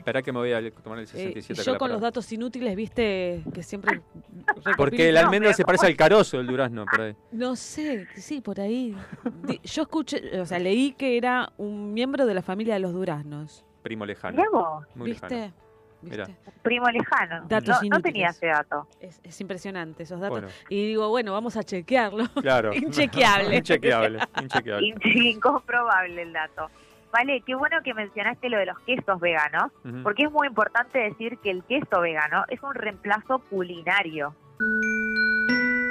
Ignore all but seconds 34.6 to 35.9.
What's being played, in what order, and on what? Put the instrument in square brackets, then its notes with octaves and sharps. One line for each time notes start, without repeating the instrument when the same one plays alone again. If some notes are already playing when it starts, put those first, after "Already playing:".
Already playing: [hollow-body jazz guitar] A3 [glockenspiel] F#6
[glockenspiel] D7
F#6
[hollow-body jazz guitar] B3 [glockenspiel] B6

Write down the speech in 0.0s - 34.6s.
Espera que me voy a tomar el Eh, 67 yo acá con los datos inútiles, viste, que siempre... Porque la almendra se parece al carozo del durazno, por ahí. No sé, sí, por ahí. Yo escuché, o sea, leí que era un miembro de la familia de los duraznos. Primo lejano. ¿Viste? lejano. Primo lejano. Datos no, tenía ese dato. Es, es impresionante esos datos. Bueno. Y digo, bueno, vamos a chequearlo. Claro. Inchequeable. Inchequeable. Inchequeable. In- Incomprobable el dato. Vale, qué bueno que mencionaste lo de los quesos veganos, porque es muy importante decir que el queso vegano es un reemplazo culinario,